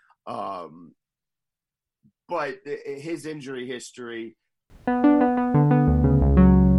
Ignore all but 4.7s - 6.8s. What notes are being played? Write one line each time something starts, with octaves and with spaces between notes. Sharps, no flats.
B3
D4
B3
B3
D3
B3
D2
C#3
C#2
F#3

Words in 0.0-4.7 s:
Um, but his injury history,